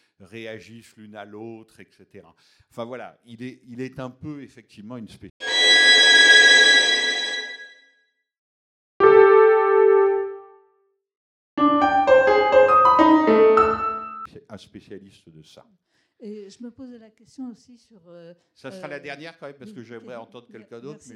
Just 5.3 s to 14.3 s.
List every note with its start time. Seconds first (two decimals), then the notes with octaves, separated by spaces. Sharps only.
5.46 G#6 B6
9.00 G4 A4
11.57 D4
11.81 G5
12.07 C5
12.27 G#4
12.52 C5
12.68 D#6
12.85 B5
12.99 D#4
13.27 A3
13.57 E6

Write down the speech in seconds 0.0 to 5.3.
réagissent l'une à l'autre, etc. Enfin voilà, il est, il est un peu effectivement une